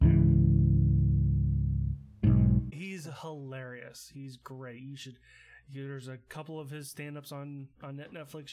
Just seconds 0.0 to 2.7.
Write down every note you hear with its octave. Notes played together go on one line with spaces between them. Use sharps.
C#2 G#2 E3
B1 G#2